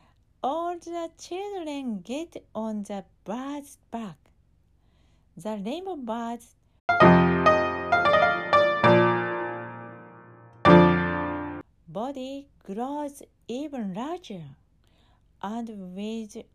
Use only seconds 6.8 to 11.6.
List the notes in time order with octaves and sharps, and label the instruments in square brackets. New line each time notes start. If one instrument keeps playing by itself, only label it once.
[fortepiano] F5
F2 C3 F3 D#5
D#5
F5
D5
D#5
F5
D5
A#2 F3 D5
F2 D3 F3 D5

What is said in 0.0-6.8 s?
All the children get on the bird's back. The rainbow bird's